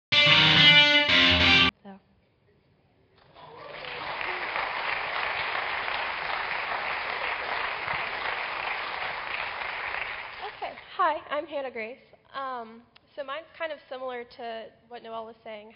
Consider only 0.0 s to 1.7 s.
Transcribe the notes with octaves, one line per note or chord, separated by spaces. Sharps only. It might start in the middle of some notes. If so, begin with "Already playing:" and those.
D4
D#3 F#3
D4
F2
F2 G4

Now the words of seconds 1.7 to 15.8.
So Okay. Hi, I'm Hannah Grace. Um, so mine's kind of similar to what Noelle was saying.